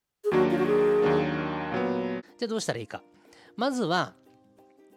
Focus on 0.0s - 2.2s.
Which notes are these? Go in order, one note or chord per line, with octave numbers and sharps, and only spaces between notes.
G#4
D#2 D#3 F#3 A#3 D4 F#4
F4
F#4
G#4
D#2 D#3 F#3 A#3 D4
A#2 F#3 B3